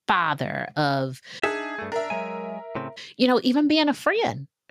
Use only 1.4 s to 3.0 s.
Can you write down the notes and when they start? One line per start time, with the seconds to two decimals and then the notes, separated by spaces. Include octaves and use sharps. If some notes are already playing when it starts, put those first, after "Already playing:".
1.43 D4 D#4 G#4 E5
1.79 G2 A3
1.92 D4 A#4 E5
2.10 F#3 G#3 G#5
2.75 A2 C#3 C4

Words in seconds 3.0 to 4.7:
you know, even being a friend.